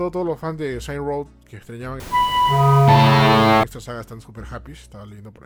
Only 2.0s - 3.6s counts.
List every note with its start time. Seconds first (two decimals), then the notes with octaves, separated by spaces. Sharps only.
2.12 B5
2.49 C#3
2.88 A2 A5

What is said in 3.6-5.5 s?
esta saga están super happy. Estaba leyendo por